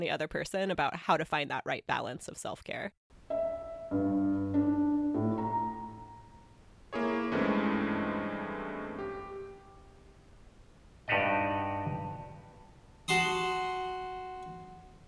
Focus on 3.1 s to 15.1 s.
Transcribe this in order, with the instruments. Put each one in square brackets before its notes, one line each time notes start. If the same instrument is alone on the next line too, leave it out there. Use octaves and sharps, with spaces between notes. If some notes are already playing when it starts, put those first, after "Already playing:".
[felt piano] E5
G2
D4
A2
A#5
[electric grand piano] A#3 E4 G#4 C#5
G2 E3 G#3 A3 C4 C#4
G4
[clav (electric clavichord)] G2 D#4 F#4 G4 D5 D#5
[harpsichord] F#4 A5 C6 D#6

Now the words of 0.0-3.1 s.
the other person about how to find that right balance of self care.